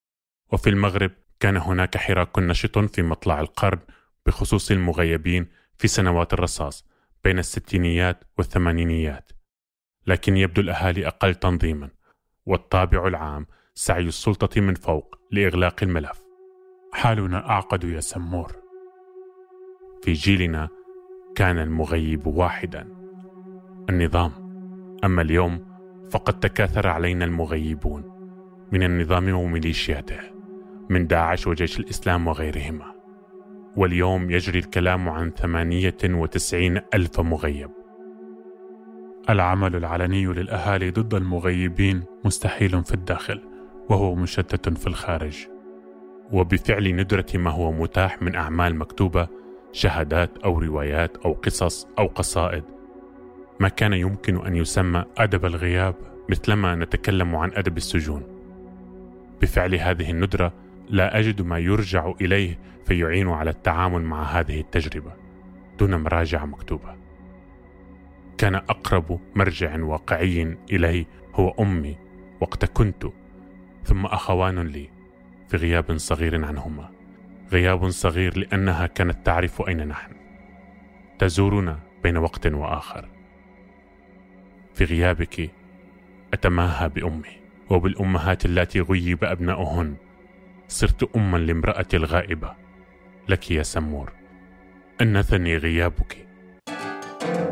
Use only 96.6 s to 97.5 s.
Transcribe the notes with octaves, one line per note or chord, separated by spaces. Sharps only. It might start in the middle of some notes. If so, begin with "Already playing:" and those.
D4 D5 E5 F#5 G#5
G4 G#4 F#5
D5
D3 D#3 F3 A3 B3 C4
F#2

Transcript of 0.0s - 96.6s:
وفي المغرب كان هناك حراك نشط في مطلع القرن بخصوص المغيبين في سنوات الرصاص بين الستينيات والثمانينيات. لكن يبدو الأهالي أقل تنظيما والطابع العام سعي السلطة من فوق لإغلاق الملف. حالنا أعقد يا سمور. في جيلنا كان المغيب واحدا. النظام. أما اليوم فقد تكاثر علينا المغيبون من النظام وميليشياته من داعش وجيش الإسلام وغيرهما. واليوم يجري الكلام عن ثمانية وتسعين ألف مغيب. العمل العلني للأهالي ضد المغيبين مستحيل في الداخل وهو مشتت في الخارج. وبفعل ندرة ما هو متاح من أعمال مكتوبة شهادات أو روايات أو قصص أو قصائد. ما كان يمكن أن يسمى أدب الغياب مثلما نتكلم عن أدب السجون. بفعل هذه الندرة لا أجد ما يرجع إليه فيعين على التعامل مع هذه التجربة دون مراجعه مكتوبة. كان أقرب مرجع واقعي الي هو أمي وقت كنت ثم أخوان لي في غياب صغير عنهما. غياب صغير لأنها كانت تعرف أين نحن. تزورنا بين وقت وآخر. في غيابك اتماهى بأمي وبالأمهات اللاتي غيب أبناؤهن. صرت اما لامراه الغائبة. لك يا سمور. أنثني غيابك